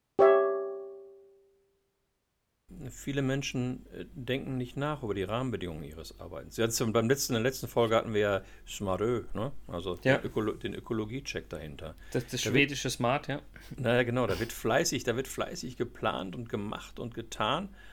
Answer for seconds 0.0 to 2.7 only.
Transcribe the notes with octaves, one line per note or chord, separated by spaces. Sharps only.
G4 C#5 E5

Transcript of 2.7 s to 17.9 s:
viele Menschen äh, denken nicht nach über die Rahmenbedingungen ihres Arbeitens. Beim letzten, in der letzten Folge hatten wir ja Smarö, ne? also ja. den, Ökolo den Ökologiecheck dahinter. Das, das da schwedische wird, Smart, ja. Naja, genau, da wird fleißig, da wird fleißig geplant und gemacht und getan